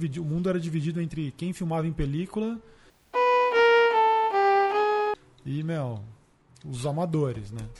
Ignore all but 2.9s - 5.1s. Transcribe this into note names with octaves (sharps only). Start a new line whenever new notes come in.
B4
A#4
A4
G4
G#4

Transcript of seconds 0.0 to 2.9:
o mundo era dividido entre quem filmava em película